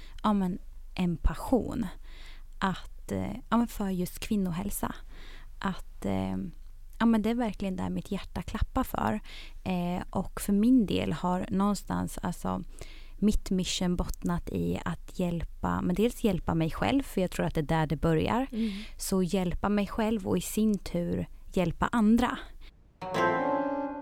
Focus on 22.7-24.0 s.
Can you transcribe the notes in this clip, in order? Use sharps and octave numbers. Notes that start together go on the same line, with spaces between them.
F#3
C4 E4 F4 A4 C5
C#4 D4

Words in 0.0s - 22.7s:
ja, men, en passion. Att, eh, ja, men för just kvinnohälsa. Att eh, ja, men det är verkligen där mitt hjärta klappar för. Eh, och för min del har någonstans alltså mitt mission bottnat i att hjälpa, men dels hjälpa mig själv, för jag tror att det är där det börjar. Mm. Så hjälpa mig själv och i sin tur hjälpa andra.